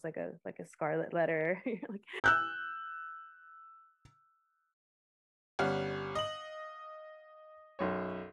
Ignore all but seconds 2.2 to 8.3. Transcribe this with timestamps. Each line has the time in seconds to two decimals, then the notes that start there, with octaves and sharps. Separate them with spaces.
2.24 E6 F#6 G6
5.59 G1 G3 C#4 F5 F#5
6.15 D#5 F#7
7.79 B1 F#2 C#5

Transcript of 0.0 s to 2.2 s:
like a like a scarlet letter. like,